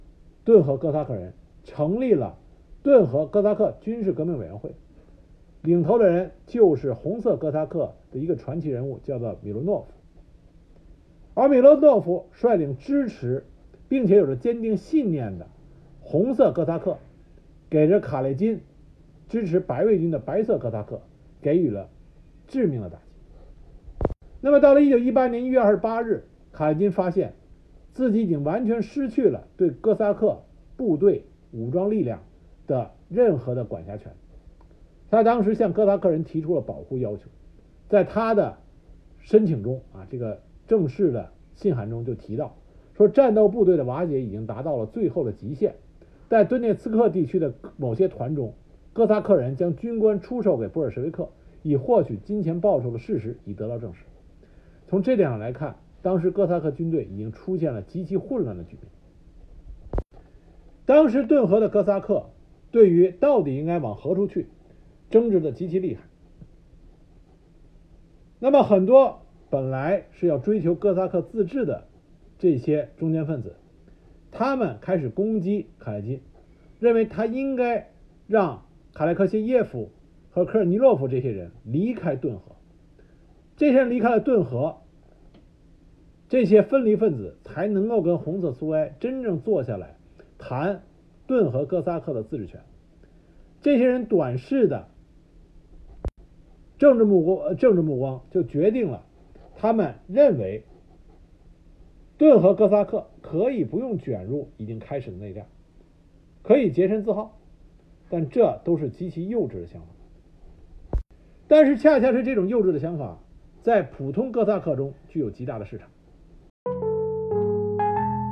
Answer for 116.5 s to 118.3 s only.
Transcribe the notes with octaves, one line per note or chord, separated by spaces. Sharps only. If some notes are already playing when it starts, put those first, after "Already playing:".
E2 C#3 F#3 B4
A4
G#2 F#3 A3 G#4
G#5
E2 B2 G#3 A5